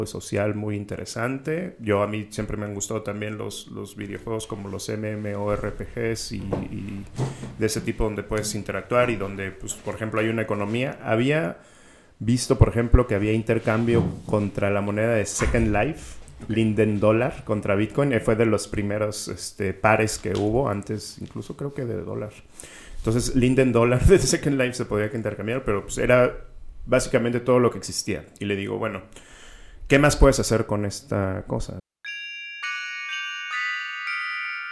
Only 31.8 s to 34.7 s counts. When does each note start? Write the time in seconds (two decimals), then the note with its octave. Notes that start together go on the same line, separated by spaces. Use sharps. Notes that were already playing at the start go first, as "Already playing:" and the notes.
32.05 G#6 D7 F7
32.63 D6 F#6 A#6 C#7 D#7 F#7
33.09 G6 C#7 F7 F#7
33.51 D#6 F#6 A6 B6 C#7
34.07 F6 C#7 D7